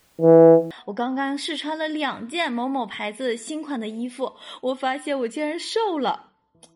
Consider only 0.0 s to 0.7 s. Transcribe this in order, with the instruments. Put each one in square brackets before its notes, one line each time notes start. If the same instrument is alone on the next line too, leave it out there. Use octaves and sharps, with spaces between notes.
[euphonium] E3